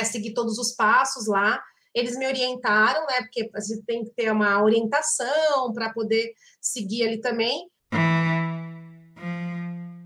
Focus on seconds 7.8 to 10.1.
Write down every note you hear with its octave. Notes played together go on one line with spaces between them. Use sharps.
E3
F3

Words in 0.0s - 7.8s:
Segui todos os passos lá. Eles me orientaram, né? Porque a gente tem que ter uma orientação para poder seguir ali também.